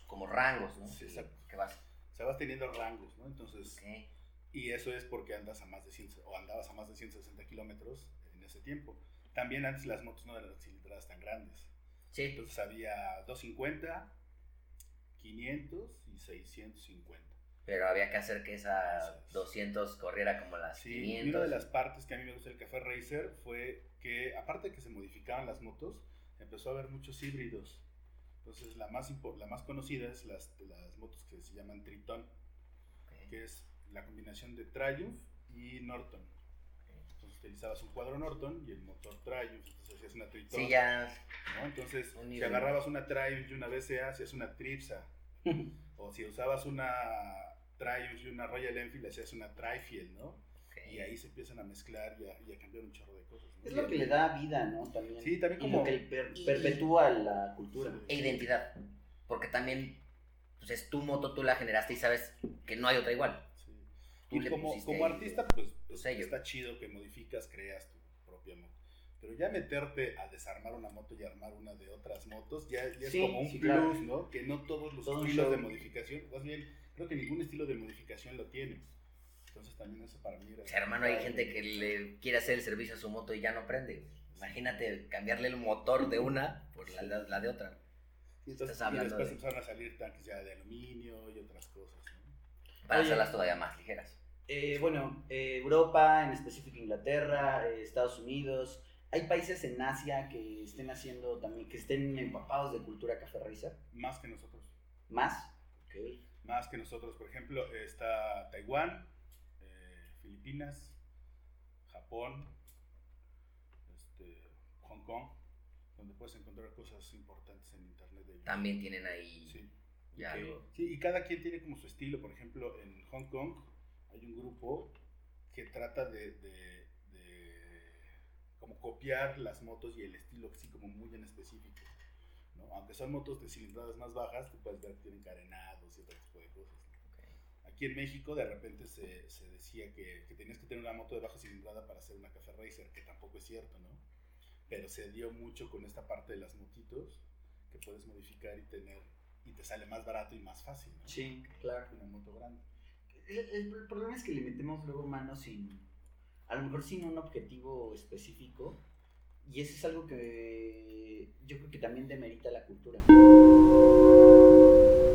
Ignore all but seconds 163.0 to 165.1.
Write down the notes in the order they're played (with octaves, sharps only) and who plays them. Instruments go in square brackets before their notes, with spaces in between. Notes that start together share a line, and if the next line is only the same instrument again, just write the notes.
[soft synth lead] D#4 [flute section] F#4 B4 C5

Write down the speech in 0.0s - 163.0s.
como rangos, ¿no? Sí, exacto. Que vas. o sea, vas teniendo rangos, ¿no? Entonces, ok. y eso es porque andas a más de 100, o andabas a más de 160 kilómetros en ese tiempo. También antes las motos no eran cilindradas tan grandes. Sí, Entonces había 250, 500 y 650. pero había que hacer que esa es. 200 corriera como las Sí, y 500. una de las partes que a mí me gusta del Café Racer fue que, aparte de que se modificaban las motos, empezó a haber muchos híbridos. Entonces, la más, la más conocida es las, las motos que se llaman Triton, que es la combinación de Triumph y Norton. Entonces, utilizabas un cuadro Norton y el motor Triumph, entonces hacías una Triton. Sí, ya. ¿no? Entonces, Un si agarrabas una Triumph y una BCA, hacías una Tripsa. o si usabas una Triumph y una Royal Enfield, hacías una Trifield, ¿no? Y ahí se empiezan a mezclar y a, y a cambiar un chorro de cosas. ¿no? Es lo que le da vida, ¿no? También. Sí, también Y como- lo que per- Y- perpetúa la cultura. E identidad. Porque también, pues es tu moto, tú la generaste y sabes que no hay otra igual. Tú le como, como artista, pues, tu pues, está chido que modificas, creas tu propia moto. Pero ya meterte a desarmar una moto y armar una de otras motos, ya, ya Sí, es como un sí, plus, claro. ¿no? Que no todos los Todo estilos show. de modificación, más bien, creo que ningún estilo de modificación lo tiene. Entonces también eso para mí era... O sea, hermano, hay gente que le quiere hacer el servicio a su moto y ya no prende. Imagínate cambiarle el motor de una por la, la- la de otra. Y, entonces, y después de- empezaron a salir tanques ya de aluminio y otras cosas, ¿no? Para Oye. hacerlas todavía más ligeras. Eh, bueno, eh, Europa, en específico Inglaterra, eh, Estados Unidos, ¿Hay países en Asia que estén haciendo también, que estén empapados de cultura café racer? Más que nosotros. ¿Más? Ok. Más que nosotros. Por ejemplo, está Taiwán, eh, Filipinas, Japón, este, Hong Kong, donde puedes encontrar cosas importantes en internet de ellos. También tienen ahí Sí. Ya Que- algo. sí, y cada quien tiene como su estilo. Por ejemplo, en Hong Kong hay un grupo que trata de, de- de como copiar las motos y el estilo así como muy en específico. ¿no? Aunque son motos de cilindradas más bajas, tú puedes ver que tienen carenados y otro tipo de cosas. Ok. Aquí en México de repente se, se decía que, que tenías que tener una moto de baja cilindrada para hacer una café racer, que tampoco es cierto, ¿no? Pero se dio mucho con esta parte de las motitos que puedes modificar y tener y te sale más barato y más fácil, ¿no? Sí, claro. Una moto grande. El, el- el problema es que le metemos luego mano sin, a lo mejor sin un objetivo específico, y eso es algo que yo creo que también demerita la cultura.